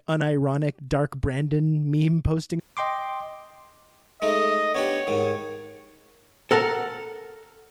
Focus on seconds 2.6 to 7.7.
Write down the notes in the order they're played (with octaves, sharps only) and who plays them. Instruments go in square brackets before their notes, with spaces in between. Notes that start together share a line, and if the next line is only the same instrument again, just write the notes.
[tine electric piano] D#5 G5 C6 D6
[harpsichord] G#3 A3 D#4 [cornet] D#5
[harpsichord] B3 D4 G4 [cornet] C#5
[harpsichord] G#2 D#3
[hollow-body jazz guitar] A4 A#4 F#5 A5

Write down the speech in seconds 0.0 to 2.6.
unironic Dark Brandon meme posting